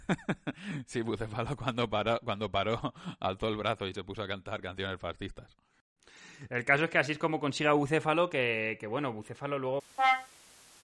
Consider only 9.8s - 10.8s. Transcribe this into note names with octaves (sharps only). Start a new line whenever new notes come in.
C4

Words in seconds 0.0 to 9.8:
Sí, Bucéfalo cuando paró, cuando paró alzó el brazo y se puso a cantar canciones fascistas. El caso es que así es como consigue a Bucéfalo, que, que, bueno, Bucéfalo luego